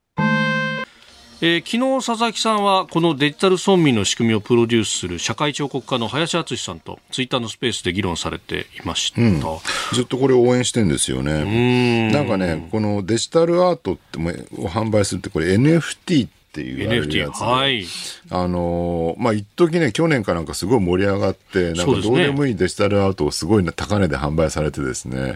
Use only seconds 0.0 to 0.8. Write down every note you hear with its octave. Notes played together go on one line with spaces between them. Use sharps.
D#3 G#3 A3 C5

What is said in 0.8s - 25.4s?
えー、昨日佐々木さんはこのデジタル村民の仕組みをプロデュースする社会彫刻家の林敦さんとツイッターのスペースで議論されていました、うん、ずっとこれを応援してんですよね。なんかねこのデジタルアートって販売するってこれ NFT ってっていうやつ。で、はい、あのまあ一時ね去年かなんかすごい盛り上がってなんかどうでもいいデジタルアートをすごい高値で販売されてですね。